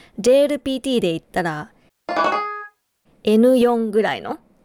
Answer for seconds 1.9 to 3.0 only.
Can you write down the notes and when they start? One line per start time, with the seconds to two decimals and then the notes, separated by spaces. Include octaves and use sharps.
2.09 F4
2.16 E3
2.24 F#4
2.32 G#4